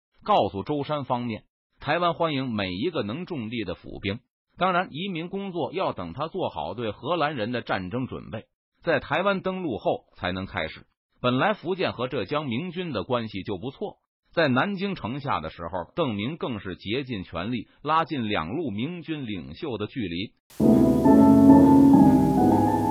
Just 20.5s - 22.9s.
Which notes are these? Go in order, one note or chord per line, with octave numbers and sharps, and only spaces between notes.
D2 C3 E3 G#3 B3
F#2 C#3 F#3 A3 A5
D#2 C#3 F3 A#3 A5
C2 C3 D#3 G3 G#5
G#2 E3 G#3 B3 F#5
G#5
A5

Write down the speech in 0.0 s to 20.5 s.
告诉舟山方面，台湾欢迎每一个能种地的府兵。当然，移民工作要等他做好对荷兰人的战争准备，在台湾登陆后才能开始。本来福建和浙江明军的关系就不错，在南京城下的时候，邓明更是竭尽全力拉近两路明军领袖的距离。